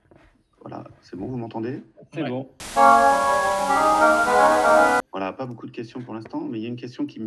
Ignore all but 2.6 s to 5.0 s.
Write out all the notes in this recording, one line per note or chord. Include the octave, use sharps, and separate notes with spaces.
A#3 C#4 C#5
C#4
G3
G3
G3
C#4
G4
D#4 G#4
D#4
A#3 A#4
G#3
G#3 B3 B4
C#4 D#4 C#5
B3 B4
D#4
A#3 A#4
B3 C#4 B4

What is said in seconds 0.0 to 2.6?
Voilà, c'est bon, vous m'entendez? C'est bon.